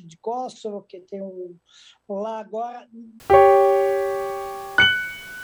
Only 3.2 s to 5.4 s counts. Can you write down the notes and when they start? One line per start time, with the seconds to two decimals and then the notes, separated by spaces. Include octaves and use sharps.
3.30 G4 C#5
4.78 F#6 C#7 F#7